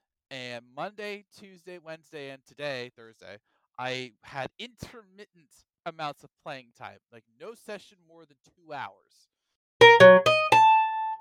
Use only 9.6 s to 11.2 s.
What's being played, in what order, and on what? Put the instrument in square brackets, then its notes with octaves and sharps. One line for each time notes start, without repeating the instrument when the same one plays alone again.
[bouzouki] A#4
F#3
D#5
A5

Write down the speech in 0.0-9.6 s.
And Monday, Tuesday, Wednesday, and today, Thursday, I had intermittent amounts of playing time, like no session more than two hours.